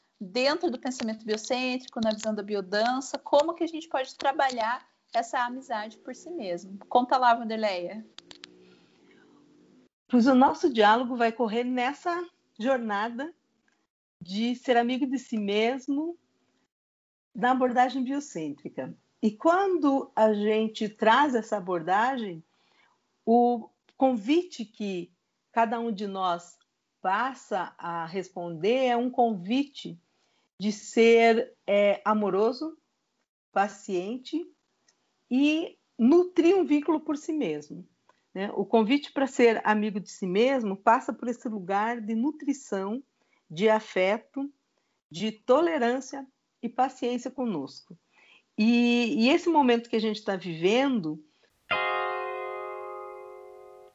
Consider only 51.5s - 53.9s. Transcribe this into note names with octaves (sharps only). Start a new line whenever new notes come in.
F#4 G#4 C5 D#5 F5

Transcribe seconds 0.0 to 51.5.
dentro do pensamento biocêntrico, na visão da biodança, como que a gente pode trabalhar essa amizade por si mesmo. Conta lá, Vanderleia. Pois o nosso diálogo vai correr nessa jornada de ser amigo de si mesmo, da abordagem biocêntrica. E quando a gente traz essa abordagem, o convite que cada um de nós passa a responder é um convite de ser é, amoroso, paciente e nutrir um vínculo por si mesmo. Né? O convite para ser amigo de si mesmo passa por esse lugar de nutrição, de afeto, de tolerância e paciência conosco. E, e esse momento que a gente está vivendo,